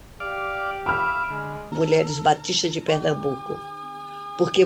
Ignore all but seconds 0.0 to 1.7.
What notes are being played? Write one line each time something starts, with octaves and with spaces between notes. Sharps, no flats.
G4 D5 F5
E5 F5 B5 D6 F6
D3 G#3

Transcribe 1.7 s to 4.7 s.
mulheres batistas de Pernambuco, porque